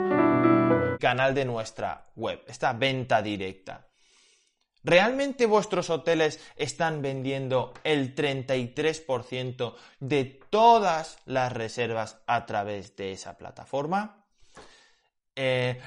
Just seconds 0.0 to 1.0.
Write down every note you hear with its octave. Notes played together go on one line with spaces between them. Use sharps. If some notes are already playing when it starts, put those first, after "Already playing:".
Already playing: G3 F#4
B2 D4
E4
B2
E4
G3
F#2 B4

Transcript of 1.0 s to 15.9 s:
canal de nuestra web, esta venta directa. ¿Realmente vuestros hoteles están vendiendo el 33% de todas las reservas a través de esa plataforma? Eh,